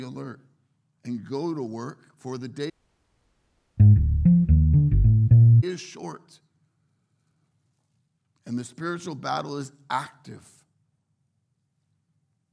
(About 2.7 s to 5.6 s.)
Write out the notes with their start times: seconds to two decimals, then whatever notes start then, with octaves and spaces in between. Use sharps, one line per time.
3.80 G#2
3.96 D1
4.25 F3
4.49 D#2
4.73 D3
4.91 G1
5.04 A2
5.31 A#2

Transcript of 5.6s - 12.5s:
is short and the spiritual battle is active.